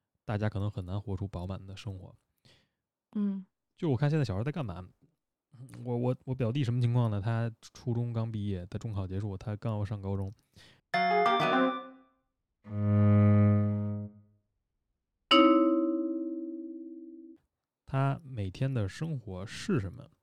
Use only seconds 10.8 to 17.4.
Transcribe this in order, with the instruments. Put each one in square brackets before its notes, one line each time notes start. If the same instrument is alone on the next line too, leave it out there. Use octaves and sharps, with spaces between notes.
[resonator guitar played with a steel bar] F#3 [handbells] F5 A6
[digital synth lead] G#4
[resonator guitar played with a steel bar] A#3 [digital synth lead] G4 [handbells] D6
[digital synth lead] D#3 [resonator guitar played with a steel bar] F#3 B3 E5 [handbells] D6
[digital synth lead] C4
[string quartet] G#2
[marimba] C4 D#4 E4 C#5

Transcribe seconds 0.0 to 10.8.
大家可能很难活出饱满的生活。嗯就我看现在小孩在干嘛？我我我表弟什么情况呢？他初中刚毕业，他中考结束，他刚要上高中。